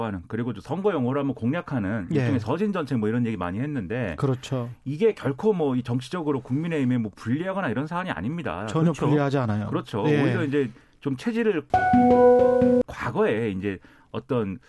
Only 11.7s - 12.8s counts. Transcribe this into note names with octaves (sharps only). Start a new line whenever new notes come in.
F#5
B3
B4
C5
B3